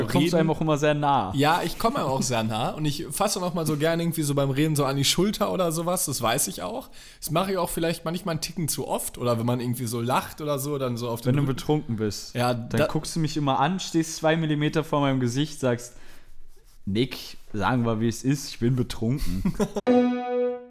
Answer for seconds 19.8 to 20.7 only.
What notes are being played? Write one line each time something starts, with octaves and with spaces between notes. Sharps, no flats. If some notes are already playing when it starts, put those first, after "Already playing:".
B3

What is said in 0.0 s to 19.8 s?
so du kommst einem reden. auch immer sehr nah. Ja, ich komme auch sehr nah und ich fasse auch mal so gerne irgendwie so beim Reden so an die Schulter oder sowas, das weiß ich auch. Das mache ich auch vielleicht manchmal einen Ticken zu oft oder wenn man irgendwie so lacht oder so, dann so auf den Wenn du Rücken. betrunken bist, Ja, dann da- guckst du mich immer an, stehst zwei Millimeter vor meinem Gesicht, sagst, Nick, sagen wir, wie es ist, ich bin betrunken.